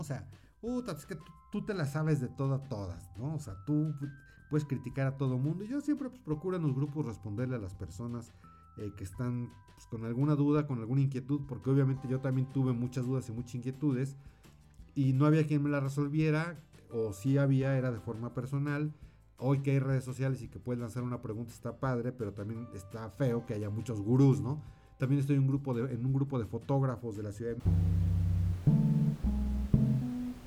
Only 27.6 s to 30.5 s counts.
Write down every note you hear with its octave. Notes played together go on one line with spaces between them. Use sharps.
B1 F#2 E3
D3 E3 G3 A3
B1 G#3
C3 D#3 G#3 A3
B3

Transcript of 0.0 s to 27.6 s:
O sea, puta, es que tú, te las sabes de todas, todas, ¿no? O sea, tú puedes criticar a todo mundo. Y yo siempre pues, procuro en los grupos responderle a las personas eh, que están pues, con alguna duda, con alguna inquietud, porque obviamente yo también tuve muchas dudas y muchas inquietudes. Y no había quien me la resolviera, o si había, era de forma personal. Hoy que hay redes sociales y que puedes lanzar una pregunta está padre, pero también está feo que haya muchos gurús, ¿no? También estoy en un grupo de, en un grupo de fotógrafos de la Ciudad de